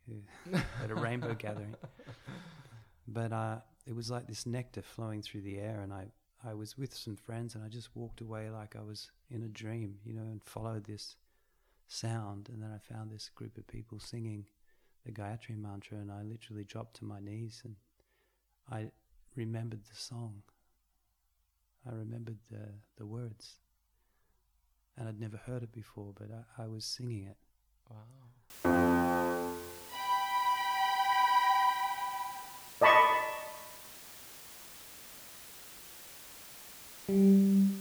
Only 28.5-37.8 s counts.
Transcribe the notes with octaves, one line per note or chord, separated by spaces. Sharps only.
F2
G5 B5
D5 D#5 A5 B5 C#6
G3